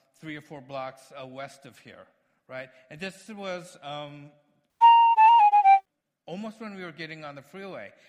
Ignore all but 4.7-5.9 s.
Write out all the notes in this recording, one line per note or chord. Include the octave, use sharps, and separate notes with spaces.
A#5
A5
A#5
G#5
G#5
G5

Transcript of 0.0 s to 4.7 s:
three or four blocks uh, west of here, right? And this was um,